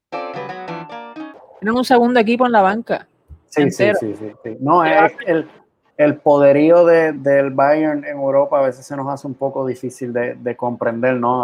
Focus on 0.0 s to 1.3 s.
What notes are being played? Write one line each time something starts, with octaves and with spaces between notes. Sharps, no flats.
C4 C#4 F4 A4 D5
C#3 F#3 G3 B4
F#3 G#3 B3 F#4
E2 E3 F3 D4
A#3 D5
C#4 D#4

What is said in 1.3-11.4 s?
tienen un segundo equipo en la banca. Sí, sí, sí, sí, No, es el, el poderío del Bayern en Europa a veces se nos hace un poco difícil de, comprender, ¿no?